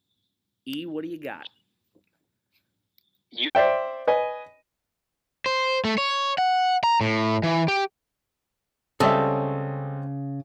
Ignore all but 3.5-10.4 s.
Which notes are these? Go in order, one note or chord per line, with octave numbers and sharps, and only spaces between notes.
C5 D5 E5 G5
B4 D#5 G#5
C5
A3
C#5
F#5
A#5
A2
E3
G4
C#2 C#3 G3 C4 C#4 A4 D#5 E5